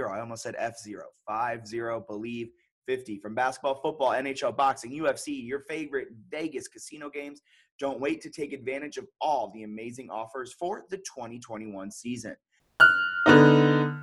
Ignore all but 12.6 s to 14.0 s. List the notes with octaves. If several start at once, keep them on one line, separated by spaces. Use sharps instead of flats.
F6 F#6
D3 B3 D#4